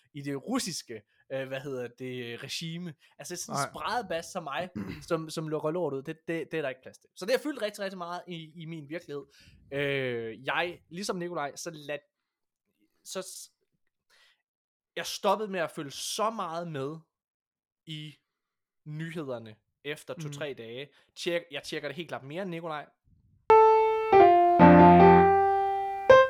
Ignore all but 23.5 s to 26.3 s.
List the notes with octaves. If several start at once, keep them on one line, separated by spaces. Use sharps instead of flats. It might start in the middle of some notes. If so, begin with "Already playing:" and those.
Already playing: A4
G4
F4
F2 F3 D4
F4
G4
C5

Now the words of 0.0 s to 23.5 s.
i det russiske, øh, hvad hedder det, regime. Altså sådan en spredebas som mig, som, som lukker lort ud, det, det, det er der ikke plads til. Så det har fyldt rigtig, rigtig meget i, i min virkelighed. Øh, jeg, ligesom Nikolaj, så lad, så jeg stoppede med at følge så meget med i nyhederne efter to-tre mm. dage. Tjek, jeg tjekker det helt klart mere end Nikolaj.